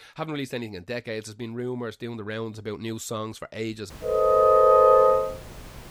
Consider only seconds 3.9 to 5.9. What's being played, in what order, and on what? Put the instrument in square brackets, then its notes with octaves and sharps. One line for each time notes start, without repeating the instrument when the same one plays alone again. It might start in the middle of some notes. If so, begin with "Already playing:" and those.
[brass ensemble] A4 B4 C5 D#5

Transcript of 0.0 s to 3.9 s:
Haven't released anything in decades. There's been rumours doing the rounds about new songs for ages.